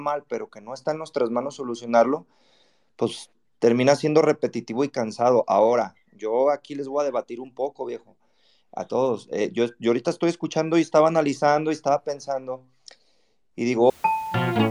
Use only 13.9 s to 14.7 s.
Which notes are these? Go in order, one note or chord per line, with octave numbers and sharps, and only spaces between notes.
A5
B2 F3 F4
A2 A#3 C#4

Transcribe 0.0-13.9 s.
mal, pero que no está en nuestras manos solucionarlo, pues termina siendo repetitivo y cansado. Ahora, yo aquí les voy a debatir un poco, viejo, a todos. Eh, yo, yo ahorita estoy escuchando y estaba analizando y estaba pensando y digo,